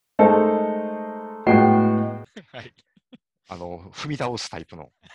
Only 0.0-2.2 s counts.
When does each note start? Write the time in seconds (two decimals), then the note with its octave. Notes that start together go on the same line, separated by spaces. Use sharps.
0.19 G#3 A3 D#4 A4 A#4 C5
1.47 A2 G#3 B3 F#4 G5 C7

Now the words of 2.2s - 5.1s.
はい。あの、踏み倒すタイプの